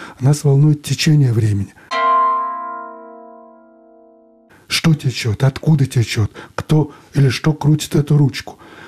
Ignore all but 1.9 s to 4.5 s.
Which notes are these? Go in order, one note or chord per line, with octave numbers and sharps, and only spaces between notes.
A#3 C4 E4 C6